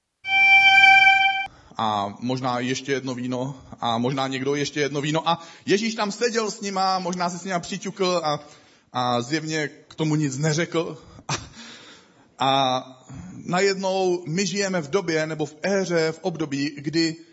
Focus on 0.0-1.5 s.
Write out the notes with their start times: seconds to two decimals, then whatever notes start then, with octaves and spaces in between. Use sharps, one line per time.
0.29 G5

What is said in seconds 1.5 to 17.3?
a možná ještě jedno víno a možná někdo ještě jedno víno. A Ježíš tam seděl s nima, možná si s nima přiťukl a, a zjevně k tomu nic neřekl a, najednou my žijeme v době nebo v éře, v období, kdy